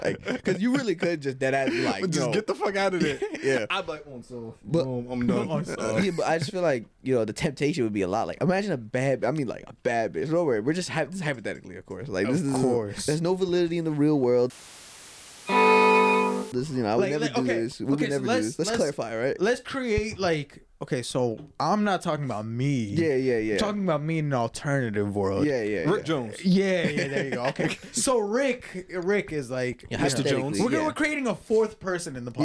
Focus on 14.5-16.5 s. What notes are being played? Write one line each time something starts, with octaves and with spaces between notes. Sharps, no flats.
G3 B3 A4 B5 D#6